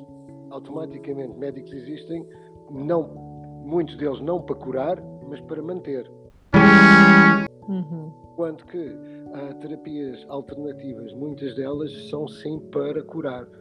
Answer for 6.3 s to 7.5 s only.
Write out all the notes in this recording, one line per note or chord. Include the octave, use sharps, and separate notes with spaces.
E3 G3 G#3 C#4